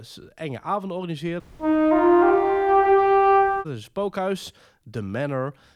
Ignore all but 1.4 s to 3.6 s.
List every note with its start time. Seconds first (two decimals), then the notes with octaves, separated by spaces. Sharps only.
1.62 D#4
1.92 F4
2.22 G4
2.83 G4